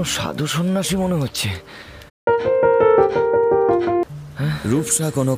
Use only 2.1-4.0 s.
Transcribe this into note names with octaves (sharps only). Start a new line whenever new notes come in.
A#4
C5
A#4
A4
G4
A#4
A#4
G4
F4
F4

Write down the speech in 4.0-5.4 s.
রূপসা কোনো